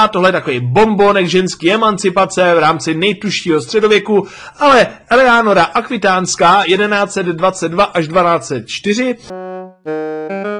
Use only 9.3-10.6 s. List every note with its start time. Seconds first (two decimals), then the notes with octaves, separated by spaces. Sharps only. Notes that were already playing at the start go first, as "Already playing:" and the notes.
Already playing: F#3
9.86 D#3
10.29 G3
10.44 G#3